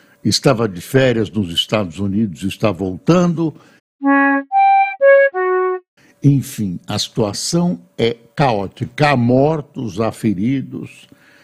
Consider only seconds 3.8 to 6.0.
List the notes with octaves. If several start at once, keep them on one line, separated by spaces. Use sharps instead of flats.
C#4
G5
C#5
F#4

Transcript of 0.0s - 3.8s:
estava de férias nos Estados Unidos, está voltando.